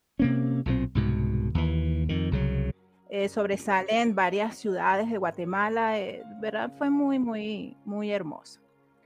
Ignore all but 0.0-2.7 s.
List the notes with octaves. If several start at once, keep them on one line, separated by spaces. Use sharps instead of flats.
C3 A#3 C#4
B1 A#2 D3 C4
C2 G#2 B2
D#2 E3
F2 D#3
C2 C#3 F#3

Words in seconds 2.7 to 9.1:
eh, sobresale en varias ciudades de Guatemala, eh, ¿verdad? Fue muy, muy, muy hermoso.